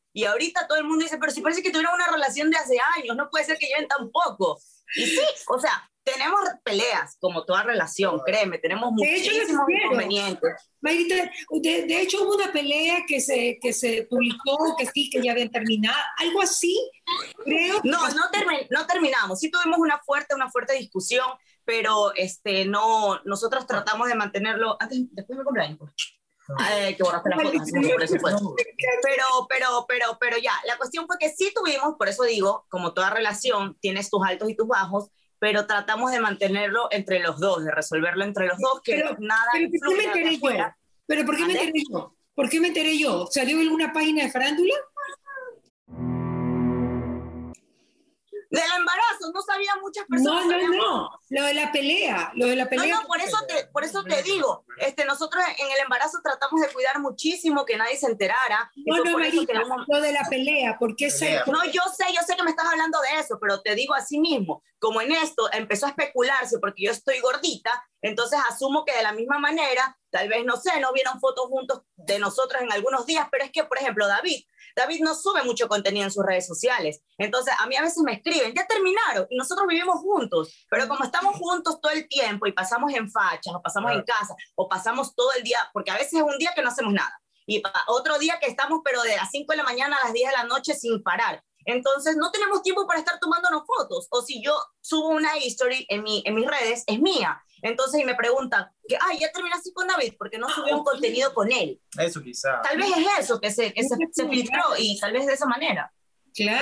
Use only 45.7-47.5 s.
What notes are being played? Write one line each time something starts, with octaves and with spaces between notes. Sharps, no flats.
E2 B2